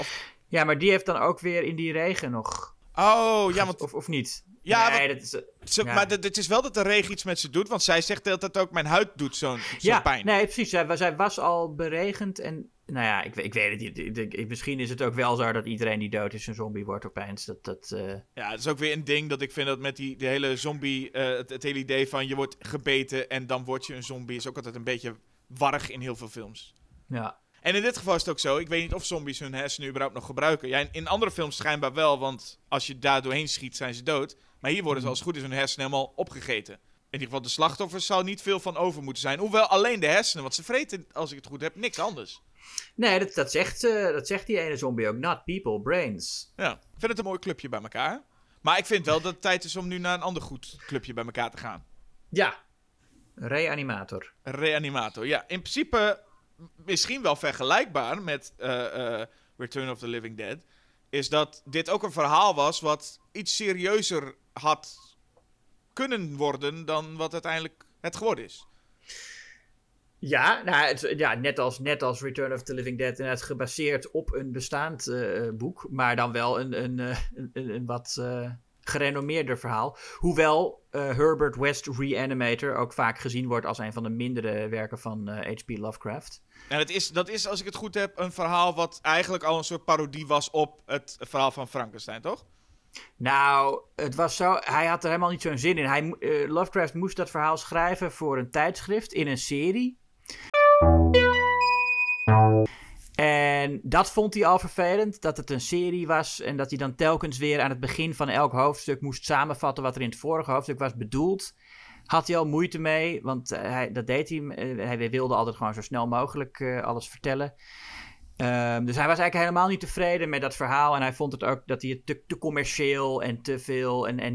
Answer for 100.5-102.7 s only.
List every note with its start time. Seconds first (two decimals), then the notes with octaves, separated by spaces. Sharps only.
100.54 D5
100.81 E2
101.14 B4
101.32 B5
101.61 D#7
102.27 A2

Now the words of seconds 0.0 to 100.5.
Of... Ja, maar die heeft dan ook weer in die regen nog. Oh, ja, want... Of, of niet? Ja, nee, want- dat is. Zo, ja. Maar het is wel dat de regen iets met ze doet. Want zij zegt hele tijd ook, mijn huid doet zo'n zo'n ja, pijn. nee, precies. Zij, zij was al beregend en. Nou ja, ik, weet- ik weet het niet. Misschien is het ook wel zo dat iedereen die dood is een zombie wordt opeens. Dat, dat, eh, Ja, dat is ook weer een ding dat ik vind dat met die, die hele zombie... eh, het, het hele idee van je wordt gebeten en dan word je een zombie... is ook altijd een beetje warrig in heel veel films. ja. En in dit geval is het ook zo. Ik weet niet of zombies hun hersenen überhaupt nog gebruiken. Ja, in, andere films schijnbaar wel, want als je daar doorheen schiet, zijn ze dood. Maar hier worden ze als het goed is hun hersenen helemaal opgegeten. In ieder geval, de slachtoffers zou niet veel van over moeten zijn. Hoewel alleen de hersenen, want ze vreten, als ik het goed heb, niks anders. Nee, dat, dat, zegt, dat zegt die ene zombie ook. Not people, brains. Ja, ik vind het een mooi clubje bij elkaar. Maar ik vind wel dat het tijd is om nu naar een ander goed clubje bij elkaar te gaan. Ja. Reanimator. Reanimator. Ja, in principe misschien wel vergelijkbaar met eh, eh, Return of the Living Dead. Is dat dit ook een verhaal was wat iets serieuzer had kunnen worden dan wat uiteindelijk het geworden is. Ja, nou, ja net, als, net als Return of the Living Dead. Inderdaad gebaseerd op een bestaand eh, boek. Maar dan wel een, een, een, een, een wat gerenommeerder verhaal. Hoewel eh, Herbert West Reanimator ook vaak gezien wordt als een van de mindere werken van H.P. Lovecraft. En het is, dat is, als ik het goed heb, een verhaal wat eigenlijk al een soort parodie was op het verhaal van Frankenstein, toch? Nou, het was zo. Hij had er helemaal niet zo'n zin in. Hij, eh, Lovecraft moest dat verhaal schrijven voor een tijdschrift in een serie.